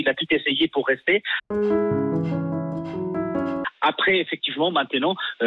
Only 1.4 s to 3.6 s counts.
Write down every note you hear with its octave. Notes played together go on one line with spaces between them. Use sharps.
G#3
E4
C#3
E3
C#4
E4
E4
F#3
E4
C#4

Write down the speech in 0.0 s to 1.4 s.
Il a tout essayé pour rester.